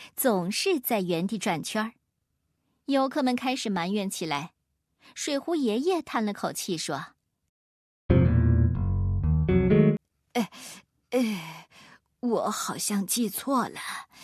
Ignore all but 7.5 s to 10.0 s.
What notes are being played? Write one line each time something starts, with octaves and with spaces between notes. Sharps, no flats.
E1 G2 C3 F3
E1 E2 A#2
F#1
D#2
C2 F2 F#3
D#3 F#3 G#3 A3